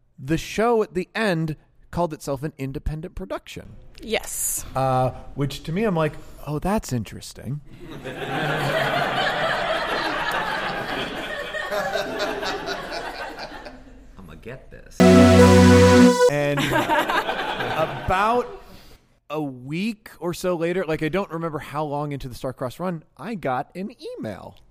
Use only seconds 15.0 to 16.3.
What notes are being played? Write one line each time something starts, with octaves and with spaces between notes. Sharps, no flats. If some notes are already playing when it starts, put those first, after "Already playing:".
Already playing: F#2 F#3 B3 E5
B4